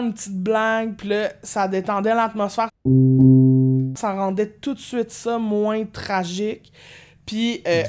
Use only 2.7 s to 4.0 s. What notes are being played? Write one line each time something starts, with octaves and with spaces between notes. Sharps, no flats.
C3
C3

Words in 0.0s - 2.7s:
une petite blague, puis là, ça détendait l'atmosphère,